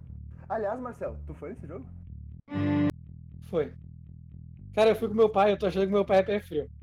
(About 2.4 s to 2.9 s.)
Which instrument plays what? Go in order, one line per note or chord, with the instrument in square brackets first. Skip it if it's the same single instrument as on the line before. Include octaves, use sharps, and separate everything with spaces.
[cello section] G2 D3 F3 D4